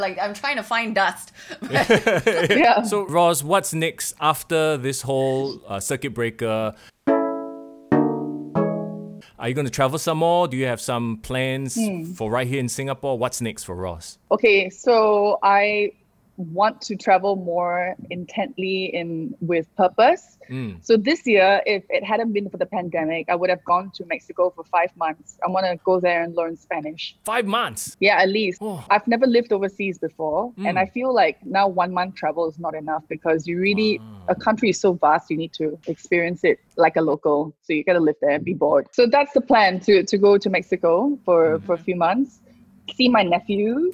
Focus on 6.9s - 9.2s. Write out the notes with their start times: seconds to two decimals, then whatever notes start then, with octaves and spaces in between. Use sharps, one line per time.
7.07 C#4 E4 A4
7.92 D3 A#3 D4 D#4 F#4
8.55 E3 G#3 C#5